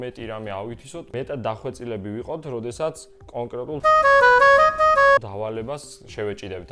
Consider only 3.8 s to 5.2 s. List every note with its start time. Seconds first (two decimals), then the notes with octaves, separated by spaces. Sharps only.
3.84 D#5
4.03 C#5
4.22 B4
4.40 C#5
4.58 D#5
4.79 D#5
4.96 C#5